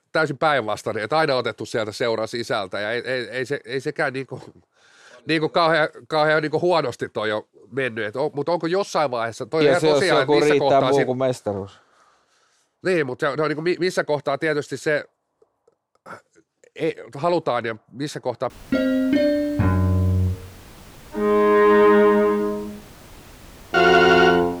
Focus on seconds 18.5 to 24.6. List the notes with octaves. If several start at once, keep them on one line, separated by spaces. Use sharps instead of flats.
C4 C5 D#5
D4 D5
F#2
G#3 D#4
F2 F#4 F5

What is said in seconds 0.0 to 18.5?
täysin päinvastainen, että aina otettu sieltä seuran sisältä ja ei, ei, ei, se, ei sekään niin kuin, niin kuin kauhean, kauhean niin kuin huonosti toi jo mennyt, että on, mutta onko jossain vaiheessa, toi ja se, tosiaan, jos joku riittää muu kuin mestaruus. Niin, mutta se, on niin kuin missä kohtaa tietysti se ei, halutaan ja missä kohtaa